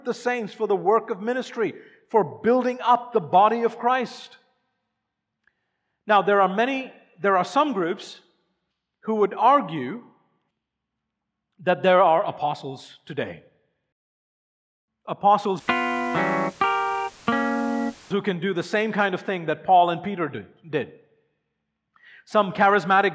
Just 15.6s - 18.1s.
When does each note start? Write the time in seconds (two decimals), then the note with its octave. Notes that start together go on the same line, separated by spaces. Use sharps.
15.69 B3 F4
16.15 E3 F#3 G3 C#4
16.61 G4 A#4
17.28 A#3 C#4